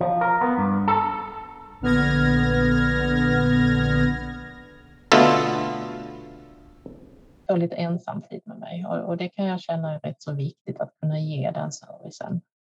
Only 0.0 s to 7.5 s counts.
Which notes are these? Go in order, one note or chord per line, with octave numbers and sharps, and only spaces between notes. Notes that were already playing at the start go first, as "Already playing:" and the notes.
F3
A#4
B3
G2
A4
A#1 D3 B3 F6 G#6 A#6
B2 D3 A3 B3 F4 A4